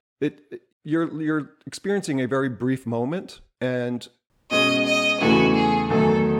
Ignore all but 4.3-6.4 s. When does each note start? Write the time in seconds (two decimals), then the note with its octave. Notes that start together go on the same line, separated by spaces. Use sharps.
4.51 B2 G#3 C#4 D#5
4.86 D#5
5.21 E2 C#3 E3 A3 E4 F#4
5.55 G#4
5.90 E2 D#3 F#3 A3 A4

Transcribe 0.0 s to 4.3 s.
it, it- you're you're experiencing a very brief moment and